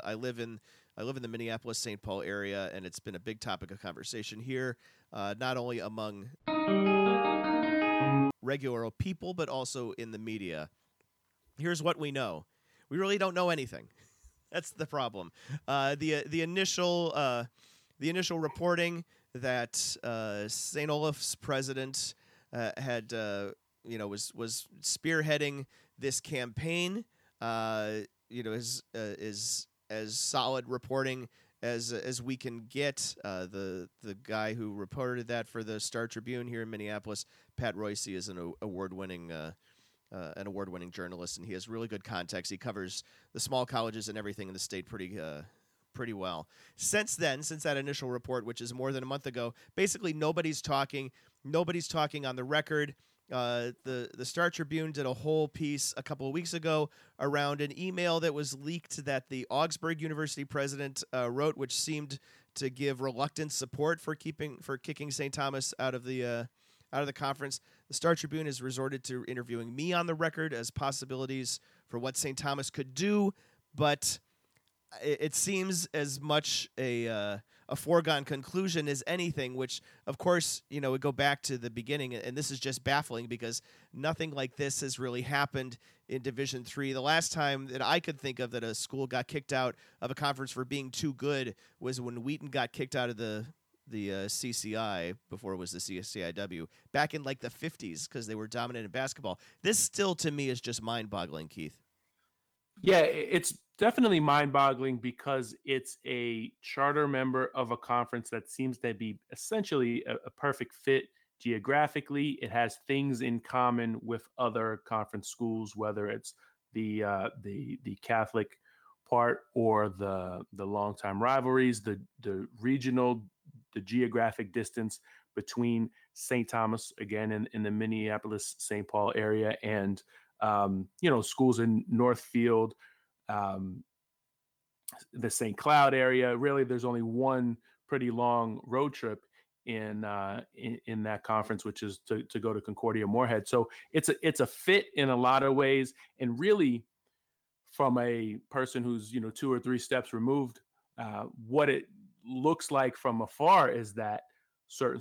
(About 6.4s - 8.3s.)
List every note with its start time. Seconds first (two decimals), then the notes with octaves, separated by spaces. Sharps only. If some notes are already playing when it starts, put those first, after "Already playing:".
6.48 D#4
6.68 G3
6.86 G#4
7.06 A#3
7.25 D#4
7.44 D#4
7.63 D#4
7.82 G#4
8.00 C#3